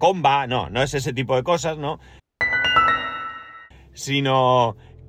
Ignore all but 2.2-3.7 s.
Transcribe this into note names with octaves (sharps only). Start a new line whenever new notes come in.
B6
F#6
F7
E6
A#6